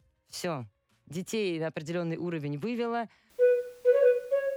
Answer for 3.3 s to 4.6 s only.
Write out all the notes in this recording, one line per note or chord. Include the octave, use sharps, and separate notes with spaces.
B4
B4
C#5
B4
C#5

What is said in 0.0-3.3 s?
Все. Детей на определенный уровень вывела.